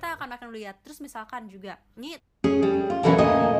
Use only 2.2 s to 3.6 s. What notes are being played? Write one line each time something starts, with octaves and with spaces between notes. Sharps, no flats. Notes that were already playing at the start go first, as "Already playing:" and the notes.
C#4 G#4
G3
F4
B2 D3 E3 F#3 A#3 C#4
D2 A#2 D#5 G#5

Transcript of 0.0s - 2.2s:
iya, kita akan makin lihat terus misalkan juga ini